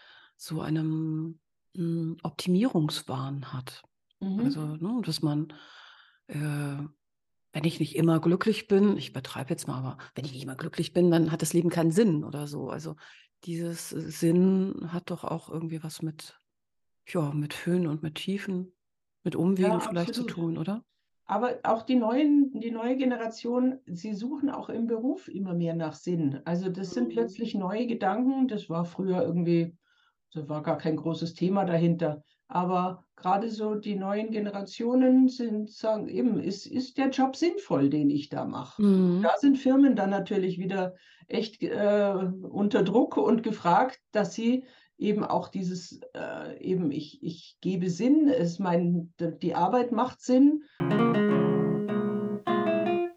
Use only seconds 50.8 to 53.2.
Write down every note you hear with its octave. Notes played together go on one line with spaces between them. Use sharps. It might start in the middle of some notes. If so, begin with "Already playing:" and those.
Already playing: E2 C#3 F3
G#3
A#3
G#3
E2 C#3 F3
C2 A#2 G#3
C2 A#2 G#3 F4
E4
F4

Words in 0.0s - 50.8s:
so einem hm, Optimierungswahn hat. Mhm. Also, ne, dass man, äh, wenn ich nicht immer glücklich bin, ich übertreibe jetzt mal, aber wenn ich nicht immer glücklich bin, dann hat das Leben keinen Sinn oder so. Also dieses Sinn hat doch auch irgendwie was mit, ja, mit Höhen und mit Tiefen, mit Umwegen ja, vielleicht zu tun, oder? Aber auch die neuen, die neue Generation, sie suchen auch im Beruf immer mehr nach Sinn. Also das sind mhm. plötzlich neue Gedanken. Das war früher irgendwie, da war gar kein großes Thema dahinter. Aber gerade so die neuen Generationen sind, sagen eben, ist, ist der Job sinnvoll, den ich da mache? Mhm. Da sind Firmen dann natürlich wieder echt äh, unter Druck und gefragt, dass sie eben auch dieses, äh, eben ich, ich gebe Sinn, es mein, die Arbeit macht Sinn,